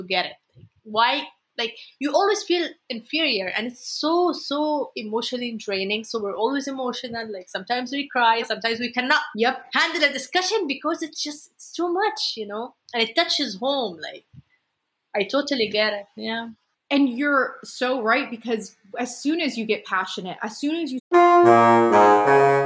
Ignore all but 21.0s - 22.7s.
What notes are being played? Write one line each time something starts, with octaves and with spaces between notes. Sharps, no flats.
F4
A#2
G#2
C#3